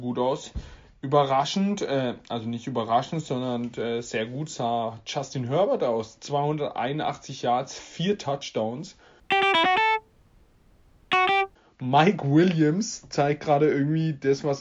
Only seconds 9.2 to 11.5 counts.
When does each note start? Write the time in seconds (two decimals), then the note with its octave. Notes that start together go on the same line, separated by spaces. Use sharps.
9.32 G4
9.42 G4
9.55 E4
9.65 F#4
9.77 A4
11.13 F#4
11.29 G4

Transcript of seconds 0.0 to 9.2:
gut aus. Überraschend, äh, also nicht überraschend, sondern äh, sehr gut sah Justin Herbert aus. 281 Yards, vier Touchdowns.